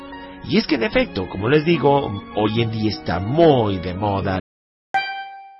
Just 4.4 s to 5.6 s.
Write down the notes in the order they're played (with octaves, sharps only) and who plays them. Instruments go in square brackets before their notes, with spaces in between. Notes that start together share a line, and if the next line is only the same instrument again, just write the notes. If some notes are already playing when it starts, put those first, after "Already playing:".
[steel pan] G5